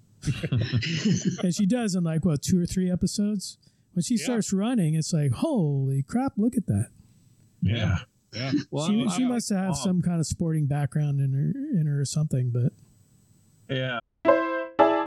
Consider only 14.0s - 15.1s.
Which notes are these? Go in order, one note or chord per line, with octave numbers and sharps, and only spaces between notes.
E4 C5
E4 G#4 D5 A5 E6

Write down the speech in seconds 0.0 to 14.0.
and she does in like what two or three episodes. When she Yeah. starts running, it's like holy crap! Look at that. Yeah. Yeah. she I- she I must like have Bob. some kind of sporting background in her in her or something. But Yeah,